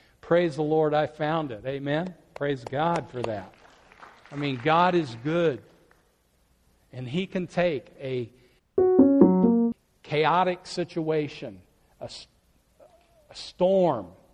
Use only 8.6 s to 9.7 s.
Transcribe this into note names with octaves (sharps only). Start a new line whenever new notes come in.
F#4
C#4
F#3
A#3